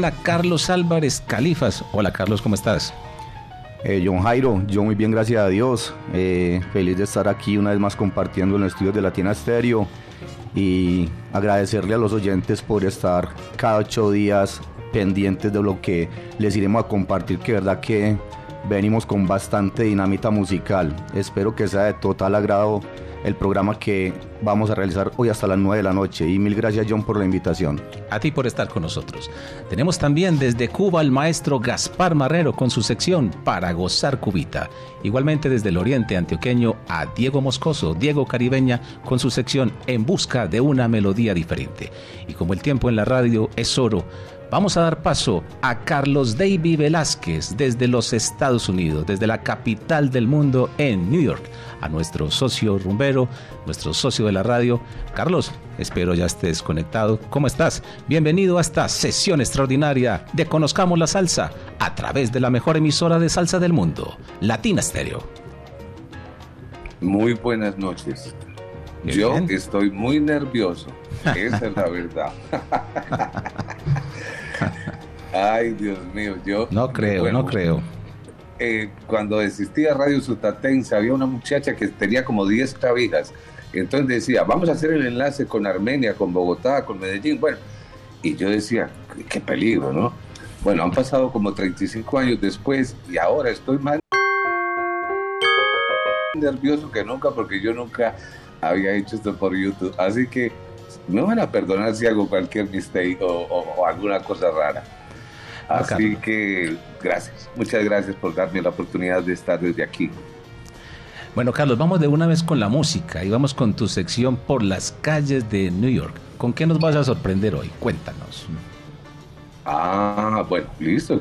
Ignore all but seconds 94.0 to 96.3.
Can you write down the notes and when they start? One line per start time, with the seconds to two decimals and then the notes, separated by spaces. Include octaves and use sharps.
94.12 G4 C#6 G6 C7
94.45 F4
94.77 F4
95.02 F4
95.09 G4
95.42 G4 A#4 D#6 G#6 C#7 G7
95.57 G#4 C5
95.74 A#4 C#5
95.89 C5 D#5
96.06 C5 D#5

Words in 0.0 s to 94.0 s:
a Carlos Álvarez Califas. Hola Carlos, ¿cómo estás? Eh, John Jairo, yo muy bien, gracias a Dios. Eh, feliz de estar aquí una vez más compartiendo en los estudios de Latina Stereo y agradecerle a los oyentes por estar cada ocho días pendientes de lo que les iremos a compartir, que verdad que venimos con bastante dinamita musical. Espero que sea de total agrado el programa que vamos a realizar hoy hasta las 9 de la noche. Y mil gracias John por la invitación. A ti por estar con nosotros. Tenemos también desde Cuba al maestro Gaspar Marrero con su sección Para gozar cubita. Igualmente desde el oriente antioqueño a Diego Moscoso, Diego Caribeña con su sección En busca de una melodía diferente. Y como el tiempo en la radio es oro, Vamos a dar paso a Carlos David Velázquez desde los Estados Unidos, desde la capital del mundo en New York, a nuestro socio rumbero, nuestro socio de la radio. Carlos, espero ya estés conectado. ¿Cómo estás? Bienvenido a esta sesión extraordinaria de Conozcamos la Salsa a través de la mejor emisora de salsa del mundo, Latina Stereo. Muy buenas noches. Yo estoy muy nervioso, esa es la verdad. Ay, Dios mío, yo... No creo, no creo. Eh, cuando existía Radio Sutatense, había una muchacha que tenía como 10 clavijas. Entonces decía, vamos a hacer el enlace con Armenia, con Bogotá, con Medellín. Bueno, y yo decía, qué peligro, ¿no? Bueno, han pasado como 35 años después y ahora estoy más